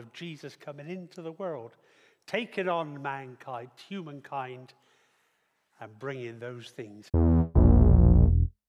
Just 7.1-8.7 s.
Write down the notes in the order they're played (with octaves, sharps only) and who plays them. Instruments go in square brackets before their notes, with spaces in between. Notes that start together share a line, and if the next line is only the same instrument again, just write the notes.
[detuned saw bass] E2
[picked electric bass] E1 [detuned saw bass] A#1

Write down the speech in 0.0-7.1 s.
of Jesus coming into the world, taking on mankind, humankind, and bringing those things.